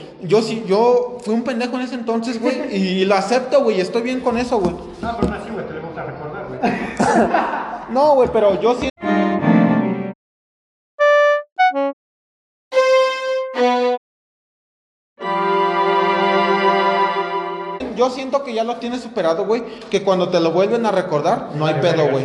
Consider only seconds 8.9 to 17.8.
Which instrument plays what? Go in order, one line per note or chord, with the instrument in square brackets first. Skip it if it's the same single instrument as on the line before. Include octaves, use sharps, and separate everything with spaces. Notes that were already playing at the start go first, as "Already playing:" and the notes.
[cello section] G3 G#3 D#4 F4
C3 D#3 F3 A3 A#3 D4
F#3 G3
[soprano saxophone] D5
F#5
C#4
[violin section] C5
B3
[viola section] F3 G3 G4 D5 F5 B5